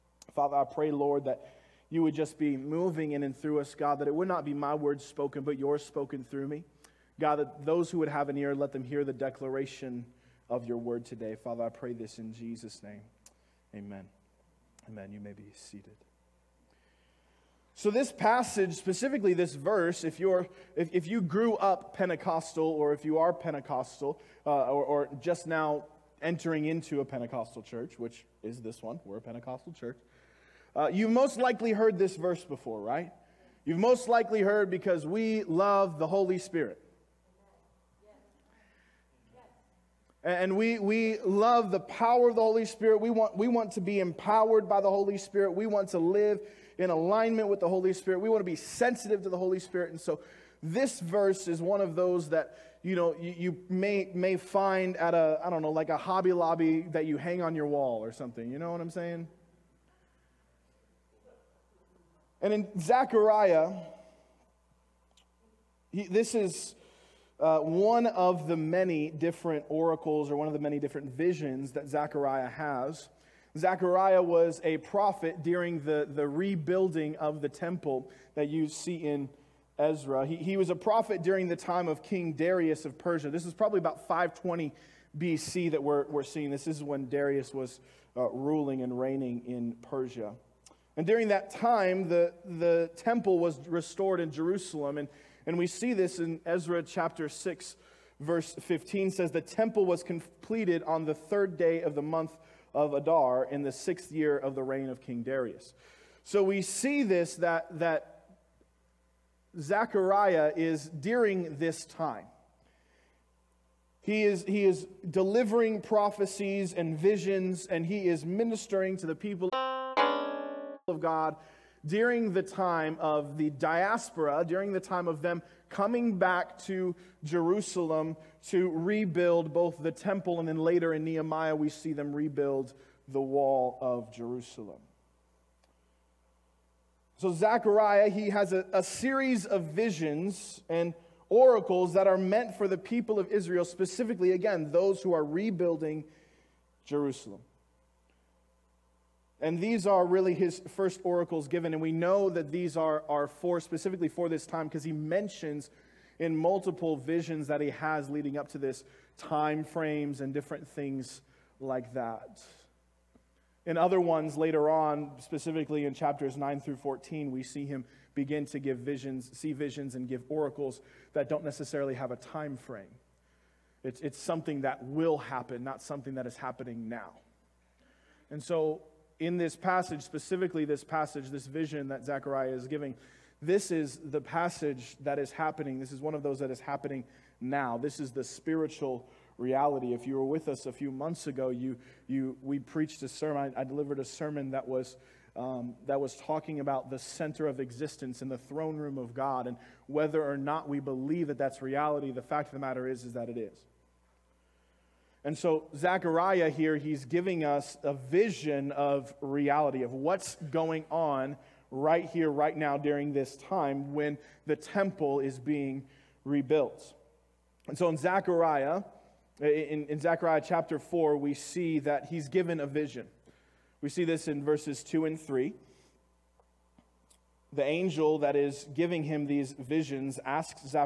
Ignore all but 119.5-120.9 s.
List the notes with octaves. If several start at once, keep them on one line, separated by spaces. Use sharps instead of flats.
C4
G#3 B3 C#4 D4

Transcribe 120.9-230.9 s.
of God during the time of the diaspora, during the time of them coming back to Jerusalem to rebuild both the temple, and then later in Nehemiah, we see them rebuild the wall of Jerusalem. So, Zechariah, he has a, a series of visions and oracles that are meant for the people of Israel, specifically, again, those who are rebuilding Jerusalem. And these are really his first oracles given. And we know that these are, are for specifically for this time because he mentions in multiple visions that he has leading up to this time frames and different things like that. In other ones later on, specifically in chapters 9 through 14, we see him begin to give visions, see visions, and give oracles that don't necessarily have a time frame. It's, it's something that will happen, not something that is happening now. And so, in this passage, specifically this passage, this vision that Zechariah is giving, this is the passage that is happening. This is one of those that is happening now. This is the spiritual reality. If you were with us a few months ago, you, you, we preached a sermon. I, I delivered a sermon that was um, that was talking about the center of existence in the throne room of God and whether or not we believe that that's reality. The fact of the matter is, is that it is. And so, Zechariah here, he's giving us a vision of reality, of what's going on right here, right now, during this time when the temple is being rebuilt. And so, in Zechariah, Uh, in, in Zechariah chapter 4, we see that he's given a vision. We see this in verses 2 and 3. The angel that is giving him these visions asks